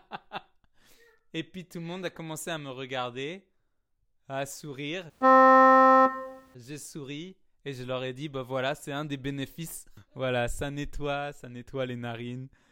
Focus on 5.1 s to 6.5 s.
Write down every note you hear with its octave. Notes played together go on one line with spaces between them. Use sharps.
C4